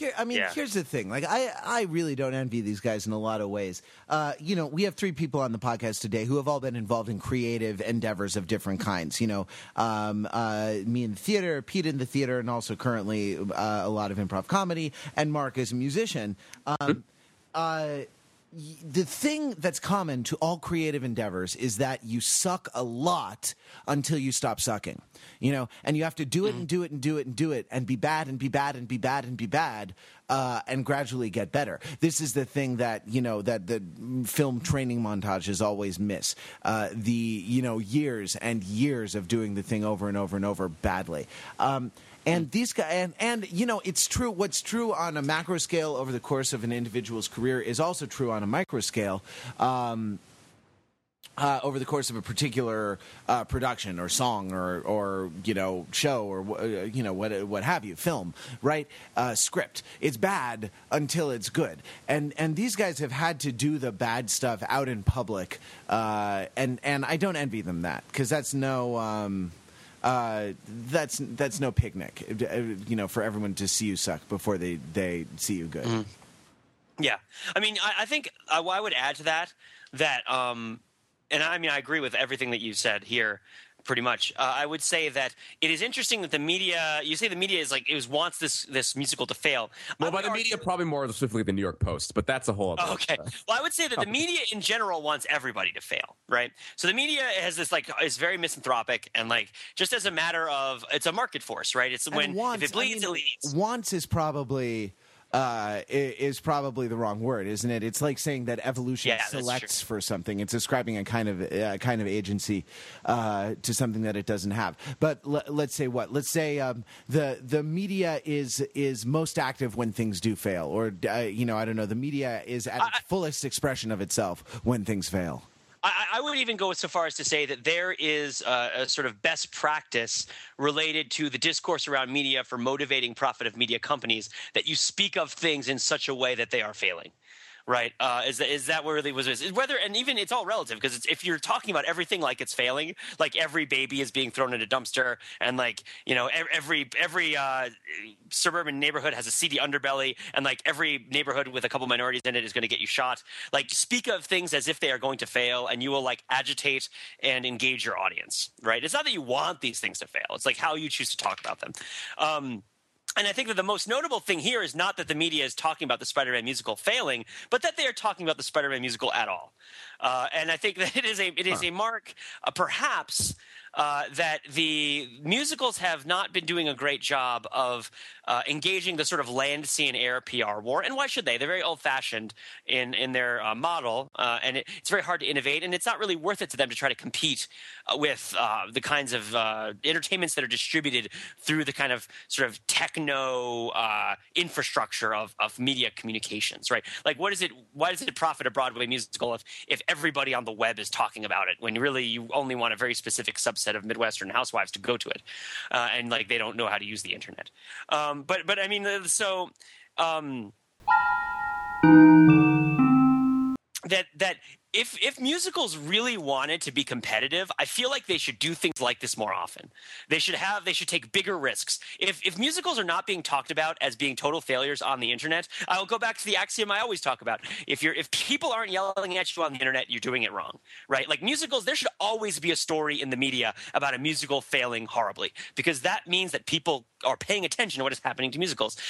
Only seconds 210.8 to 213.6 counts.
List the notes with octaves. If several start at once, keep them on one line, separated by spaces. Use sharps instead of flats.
G#5 A5 B5 F6 A#6
E3 D#4 A#5 F#6 D7
D3 D6 E7
C4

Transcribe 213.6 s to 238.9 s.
that that if if musicals really wanted to be competitive, I feel like they should do things like this more often. They should have they should take bigger risks. If if musicals are not being talked about as being total failures on the internet, I'll go back to the axiom I always talk about. If you're if people aren't yelling at you on the internet, you're doing it wrong. Right? Like musicals, there should always be a story in the media about a musical failing horribly because that means that people are paying attention to what is happening to musicals.